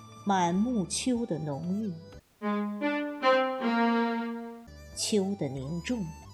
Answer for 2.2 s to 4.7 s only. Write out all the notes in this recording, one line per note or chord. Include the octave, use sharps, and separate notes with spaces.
G#3
D4
C4
A#3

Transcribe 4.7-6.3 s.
秋的凝重，